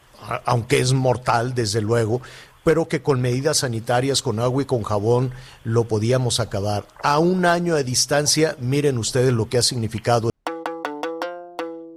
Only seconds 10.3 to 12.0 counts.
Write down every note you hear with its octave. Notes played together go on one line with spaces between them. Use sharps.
E3
E3
D3
E3
F3
E3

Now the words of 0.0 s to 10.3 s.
aunque es mortal desde luego, pero que con medidas sanitarias, con agua y con jabón, lo podíamos acabar. A un año de distancia, miren ustedes lo que ha significado